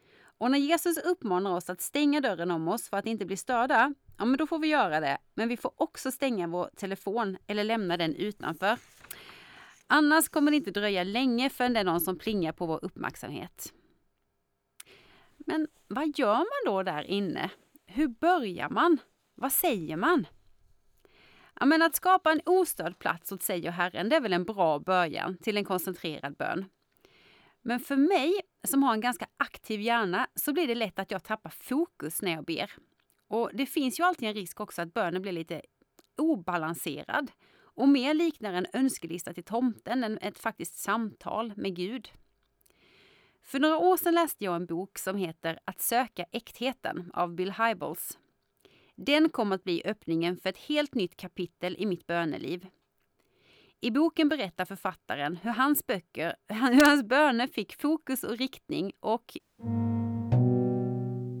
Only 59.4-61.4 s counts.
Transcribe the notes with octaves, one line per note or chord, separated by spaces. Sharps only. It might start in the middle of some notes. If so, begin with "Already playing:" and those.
G#2 A#3
B2 G3